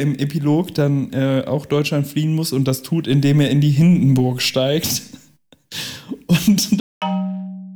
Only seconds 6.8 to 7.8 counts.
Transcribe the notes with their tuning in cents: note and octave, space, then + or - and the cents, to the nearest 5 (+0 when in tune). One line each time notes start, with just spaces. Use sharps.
F#3 +30 G5 +0 A#5 +10